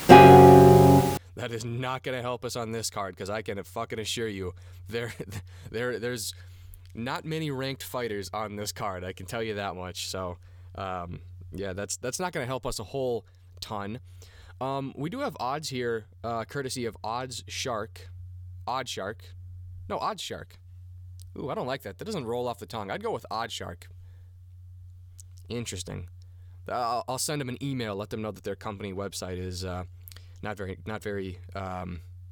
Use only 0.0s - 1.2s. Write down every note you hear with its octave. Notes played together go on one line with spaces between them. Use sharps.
F#2 C#3 C4 F#4 G4 G#5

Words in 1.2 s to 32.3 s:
That is not going to help us on this card because I can fucking assure you there, there, there's not many ranked fighters on this card. I can tell you that much. So, um, yeah, that's that's not going to help us a whole ton. Um, we do have odds here, uh, courtesy of Odds Shark, Odd Shark, no Odds Shark. Ooh, I don't like that. That doesn't roll off the tongue. I'd go with Odd Shark. Interesting. I'll, I'll send them an email, let them know that their company website is uh, not very not very um,